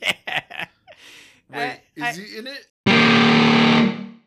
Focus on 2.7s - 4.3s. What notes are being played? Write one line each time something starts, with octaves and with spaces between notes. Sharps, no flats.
G3 A#3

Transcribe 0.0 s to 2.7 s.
yeah. Wait, I- is I- he in it?